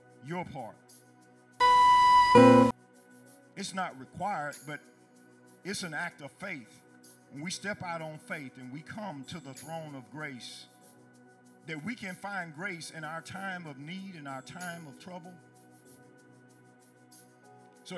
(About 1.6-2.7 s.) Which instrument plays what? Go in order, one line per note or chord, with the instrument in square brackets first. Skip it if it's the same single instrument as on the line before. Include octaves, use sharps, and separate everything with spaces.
[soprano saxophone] B5
[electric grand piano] A#2 C4 [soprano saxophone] B4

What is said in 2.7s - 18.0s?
It's not required, but it's an act of faith. when we step out on faith and we come to the throne of grace, that we can find grace in our time of need, in our time of trouble. So